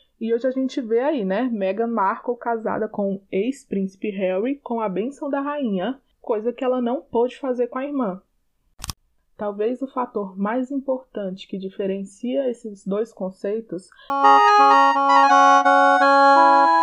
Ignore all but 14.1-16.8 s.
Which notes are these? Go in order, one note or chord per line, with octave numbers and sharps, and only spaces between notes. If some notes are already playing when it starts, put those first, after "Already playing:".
Already playing: C#4
G#4 A#5
G#5
C#4
A#5
C#4
B5
A#5
G#5
C#4 F#5
C#4 F#5
C#4 G#5
E4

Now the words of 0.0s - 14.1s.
E hoje a gente vê aí, né, Meghan Markle casada com o ex-príncipe Harry com a benção da rainha, coisa que ela não pôde fazer com a irmã. Talvez o fator mais importante que diferencia esses dois conceitos